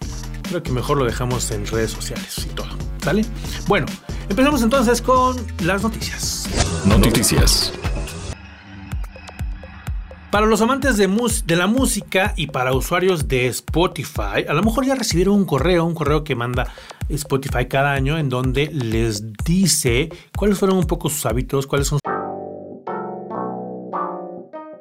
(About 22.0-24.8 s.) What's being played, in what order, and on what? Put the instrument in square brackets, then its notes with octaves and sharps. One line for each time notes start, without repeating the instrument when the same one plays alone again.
[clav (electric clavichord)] G1 F#3 G4 A4 D#5
C#2 F#3 C#4 A4 A#4
B1 A3
F3 F#3 D4 E4 F#4 G#4
D#4 D#5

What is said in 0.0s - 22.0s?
creo que mejor lo dejamos en redes sociales y todo. ¿Sale? Bueno, empezamos entonces con las noticias. Noticias. Para los amantes de, la música y para usuarios de Spotify, a lo mejor ya recibieron un correo, un correo que manda Spotify cada año en donde les dice cuáles fueron un poco sus hábitos, cuáles son